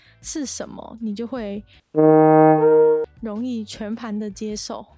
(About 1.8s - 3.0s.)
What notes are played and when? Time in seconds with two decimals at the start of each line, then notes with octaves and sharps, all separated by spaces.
1.96 D#3
2.60 A#4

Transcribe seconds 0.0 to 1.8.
是什么，你就会